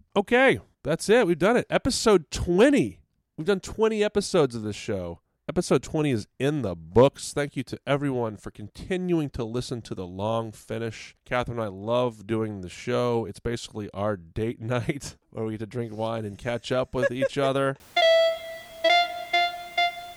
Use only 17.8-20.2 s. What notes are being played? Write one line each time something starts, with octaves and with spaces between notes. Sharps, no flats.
F5
E5
E5
F5
F5
F5